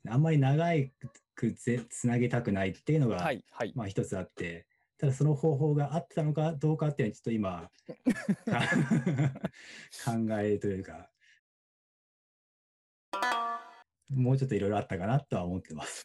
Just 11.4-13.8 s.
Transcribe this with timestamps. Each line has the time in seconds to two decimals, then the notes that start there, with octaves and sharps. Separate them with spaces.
13.13 G3
13.22 B3
13.32 A#3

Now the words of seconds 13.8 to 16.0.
もうちょっといろいろあったかなとは思ってます。